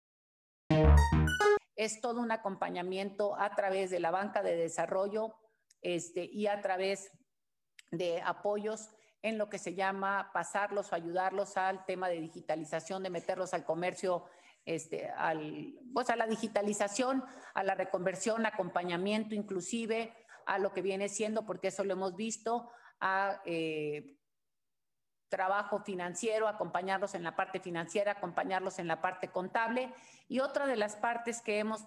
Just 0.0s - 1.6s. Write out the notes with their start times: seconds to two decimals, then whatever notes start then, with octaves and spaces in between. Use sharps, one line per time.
0.70 D#3
0.84 D2
0.97 A#5
1.12 D#2
1.27 F#6
1.40 G#4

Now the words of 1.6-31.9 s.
es todo un acompañamiento a través de la banca de desarrollo este, y a través de apoyos en lo que se llama pasarlos o ayudarlos al tema de digitalización, de meterlos al comercio este, al, pues a la digitalización, a la reconversión, acompañamiento inclusive, a lo que viene siendo, porque eso lo hemos visto, a eh, trabajo financiero, acompañarlos en la parte financiera, acompañarlos en la parte contable. Y otra de las partes que hemos